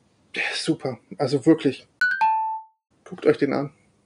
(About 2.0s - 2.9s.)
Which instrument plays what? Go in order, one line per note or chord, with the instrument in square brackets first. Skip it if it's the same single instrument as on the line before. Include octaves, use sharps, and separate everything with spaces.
[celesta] F#6
G6
A5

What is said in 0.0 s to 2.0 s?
der ist super. Also wirklich,